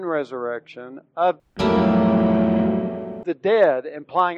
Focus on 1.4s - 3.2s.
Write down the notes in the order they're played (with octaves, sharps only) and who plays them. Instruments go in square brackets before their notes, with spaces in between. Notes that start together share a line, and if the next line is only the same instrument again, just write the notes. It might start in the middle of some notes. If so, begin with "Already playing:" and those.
[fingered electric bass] F2 A2 [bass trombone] F#3 [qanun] G3 A3 A#3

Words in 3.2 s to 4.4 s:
the dead, implying